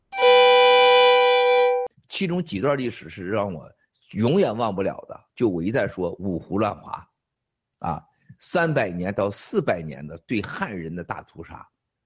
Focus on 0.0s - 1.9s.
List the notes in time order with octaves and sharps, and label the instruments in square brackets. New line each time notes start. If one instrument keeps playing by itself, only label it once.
[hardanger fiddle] B4 G5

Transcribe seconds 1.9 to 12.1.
其中几段历史是让我永远忘不了的。就我一再说五胡乱华，啊，三百年到四百年的对汉人的大屠杀，